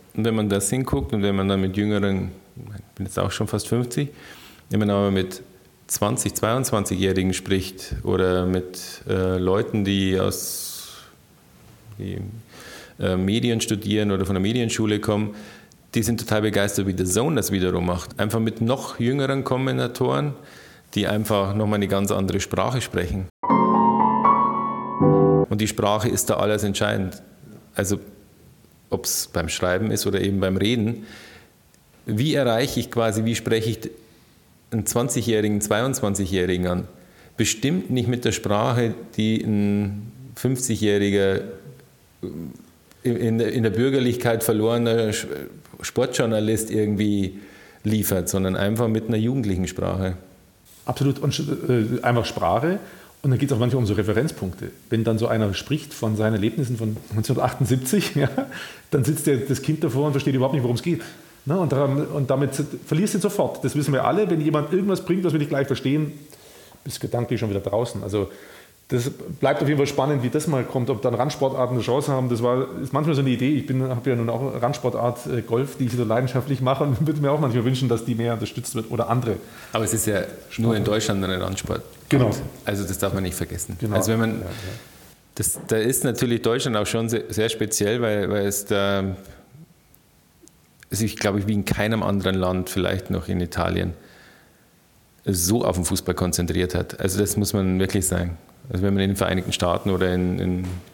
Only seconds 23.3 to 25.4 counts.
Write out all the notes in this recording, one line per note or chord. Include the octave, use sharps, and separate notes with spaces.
B5
C#3 F#3 A3 C4 A#5 C6
G#5 A#5
A5 B5
B5 C#6
D#2 D3 G3 B3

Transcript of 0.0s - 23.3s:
Und wenn man das hinguckt und wenn man dann mit jüngeren, ich bin jetzt auch schon fast 50, wenn man aber mit 20, 22-Jährigen spricht oder mit äh, Leuten, die aus die, äh, Medien studieren oder von der Medienschule kommen, die sind total begeistert, wie The Zone das wiederum macht. Einfach mit noch jüngeren Kombinatoren, die einfach nochmal eine ganz andere Sprache sprechen.